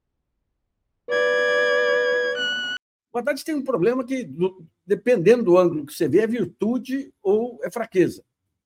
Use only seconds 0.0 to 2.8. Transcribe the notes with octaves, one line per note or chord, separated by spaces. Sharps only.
B4 D5 G#6
F#6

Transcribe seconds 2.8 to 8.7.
o Haddad tem um problema que, dependendo do ângulo que você vê, é virtude ou é fraqueza.